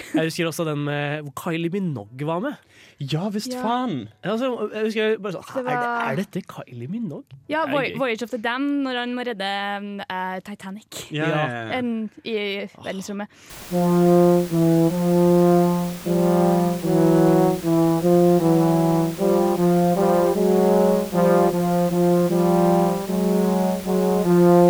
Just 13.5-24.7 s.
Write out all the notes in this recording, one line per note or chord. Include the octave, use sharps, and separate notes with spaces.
F3
E3
F3
F3 G3
E3 F#3
E3
F3
E3 F#3
F3 G3
F3
F3 G3
F#3 G#3
F3 G3
F3
F3
F3 G3
F#3 G#3
F#3 G#3
F3